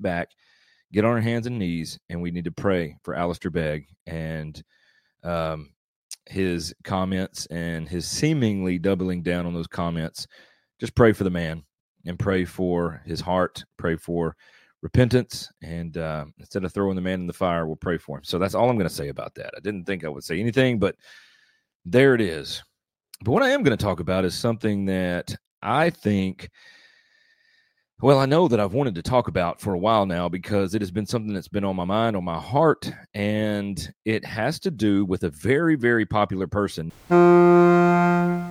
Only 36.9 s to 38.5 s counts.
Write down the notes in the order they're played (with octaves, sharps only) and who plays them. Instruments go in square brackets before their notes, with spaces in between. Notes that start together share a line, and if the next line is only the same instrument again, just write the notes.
[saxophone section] F3